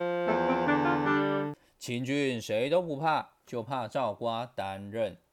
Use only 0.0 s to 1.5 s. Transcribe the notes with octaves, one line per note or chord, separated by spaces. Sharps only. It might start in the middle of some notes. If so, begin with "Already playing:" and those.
Already playing: F3
E2 A3
C4
D3 D4
F4
G3 D4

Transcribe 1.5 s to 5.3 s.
：“秦军谁都不怕，就怕赵瓜担任